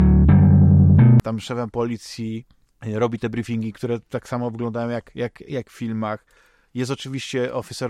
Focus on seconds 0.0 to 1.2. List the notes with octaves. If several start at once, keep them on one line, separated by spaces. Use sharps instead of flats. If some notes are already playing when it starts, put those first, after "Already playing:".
Already playing: D2 D3 F#3
F#2 D3 G3
B2 A3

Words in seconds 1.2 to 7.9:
tam szefem policji, robi te briefingi, które tak samo wyglądają jak, jak, jak w filmach. Jest oczywiście Officer